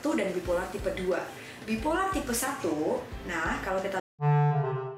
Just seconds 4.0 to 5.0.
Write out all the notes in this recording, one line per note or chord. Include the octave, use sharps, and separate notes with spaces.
D3
C#3
C3
C3